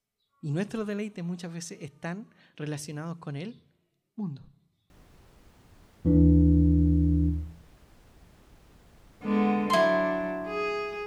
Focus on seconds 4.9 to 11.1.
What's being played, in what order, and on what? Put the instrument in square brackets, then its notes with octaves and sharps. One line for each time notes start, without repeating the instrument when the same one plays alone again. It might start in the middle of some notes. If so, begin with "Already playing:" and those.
[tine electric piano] D#2 E3 D4
[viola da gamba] D3 G#3 B3
[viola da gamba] F#3 D4 [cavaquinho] E4 C6
[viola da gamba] G#4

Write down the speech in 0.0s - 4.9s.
Y nuestros deleites muchas veces están relacionados con el mundo,